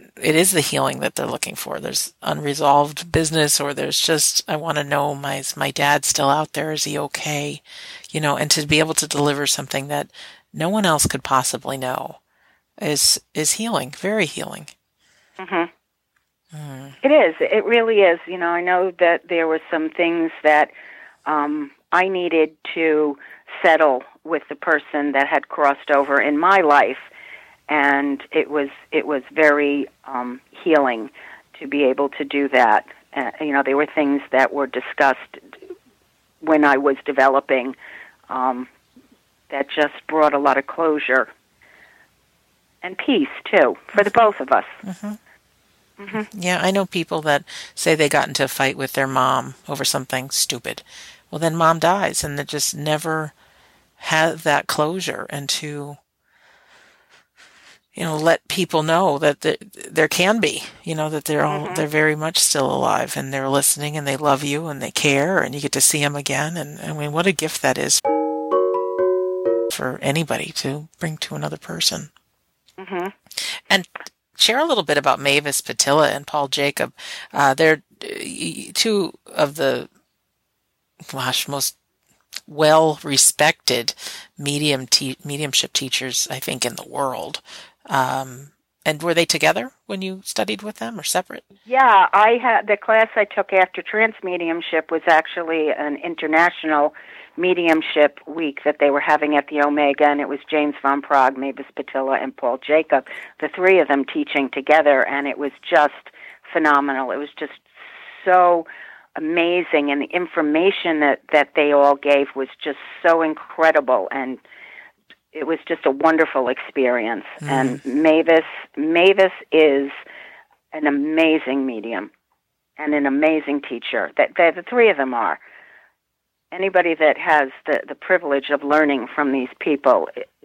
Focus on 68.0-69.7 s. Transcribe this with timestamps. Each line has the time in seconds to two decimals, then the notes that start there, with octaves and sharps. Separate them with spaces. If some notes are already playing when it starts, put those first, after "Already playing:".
68.05 D#4 A#4 C#5 G#5
68.51 F#4 A#4 C#5 C#6
68.74 B5
68.99 F#4 C#5
69.45 F4 A#4 C#5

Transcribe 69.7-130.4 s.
for anybody to bring to another person. Mm-hmm. And share a little bit about Mavis Patilla and Paul Jacob. Uh, they're uh, two of the, gosh, most well respected medium te- mediumship teachers, I think, in the world. Um, and were they together when you studied with them or separate? Yeah, I had the class I took after trance mediumship was actually an international mediumship week that they were having at the Omega, and it was James Van Praagh, Mavis Pittilla, and Paul Jacob, the three of them teaching together, and it was just phenomenal. It was just so amazing, and the information that that they all gave was just so incredible, and it was just a wonderful experience. Mm. And Mavis, Mavis is an amazing medium and an amazing teacher. That the three of them are anybody that has the, the privilege of learning from these people,